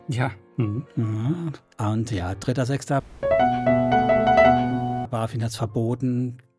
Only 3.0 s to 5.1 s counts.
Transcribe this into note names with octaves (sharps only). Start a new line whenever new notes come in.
C#5
E5
B2 F#5
B2 E5
A3 F#5
E5
A3
F#5
E5
B2 F#5
B2